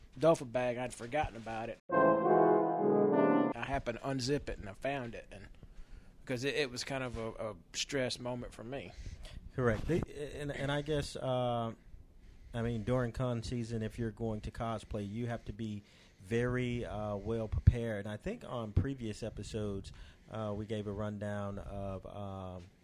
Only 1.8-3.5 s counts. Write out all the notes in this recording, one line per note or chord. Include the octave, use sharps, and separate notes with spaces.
C#2 A2 E3 F3 C5
E3 G#3 F4 F#4
B2 D3 F#3 G#3
C3 E3 A#3 B3 C#4 D4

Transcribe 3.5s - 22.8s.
I happened to unzip it and I found it, and because it, it was kind of a, a stress moment for me. Correct. They, and, and I guess, uh, I mean, during con season, if you're going to cosplay, you have to be very uh, well prepared. And I think on previous episodes, uh, we gave a rundown of um,